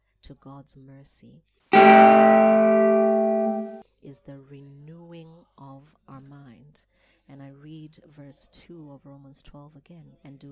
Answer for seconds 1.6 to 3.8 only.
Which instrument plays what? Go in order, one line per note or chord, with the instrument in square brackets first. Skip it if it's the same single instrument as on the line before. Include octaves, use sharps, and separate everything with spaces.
[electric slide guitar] A3 G4